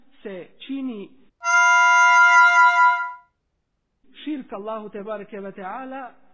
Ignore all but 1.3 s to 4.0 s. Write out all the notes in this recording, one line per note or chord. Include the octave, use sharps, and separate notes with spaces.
F5 B5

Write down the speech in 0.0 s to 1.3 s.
se čini